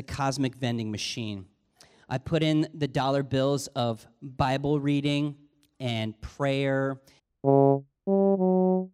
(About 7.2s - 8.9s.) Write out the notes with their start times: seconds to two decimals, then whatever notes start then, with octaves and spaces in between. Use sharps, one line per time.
7.45 C#3
8.07 G3
8.38 F#3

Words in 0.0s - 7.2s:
a cosmic vending machine. I put in the dollar bills of Bible reading and prayer